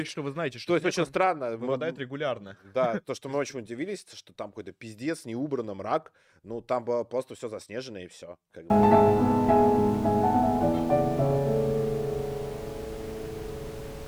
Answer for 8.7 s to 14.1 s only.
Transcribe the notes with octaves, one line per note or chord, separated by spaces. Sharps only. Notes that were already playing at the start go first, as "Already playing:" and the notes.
Already playing: G#2 G#3 E5 G#5 A5
A5
G#2 E5 G#5
B3
G#3 E5 G#5
G#2
G#2 E5 G#5
F#5 A5
B3 F#5
E5 G#5
E3 D5 F#5
C#3 D5 F#5
C#3 C#5 E5
A3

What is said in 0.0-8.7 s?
есть- что вы знаете, То что есть снег, очень странно. мы- выпадает регулярно. Да, то, что мы очень удивились, что там какой-то пиздец, не убрано, мрак, ну, там было просто все заснежено, и все, как